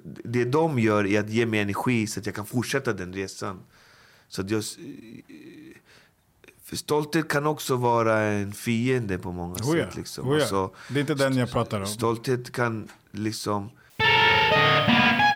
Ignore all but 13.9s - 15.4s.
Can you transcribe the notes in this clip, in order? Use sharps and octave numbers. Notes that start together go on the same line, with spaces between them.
A4 A#4
D3 D#5
A#3 B3
G#5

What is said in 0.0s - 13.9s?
det de gör är att ge mig energi så att jag kan fortsätta den resan. Så att jag... För stolthet kan också vara en fiende på många Oh ja, sätt. Liksom. oh ja. Alltså, Det är inte den jag pratar om. Stolthet kan liksom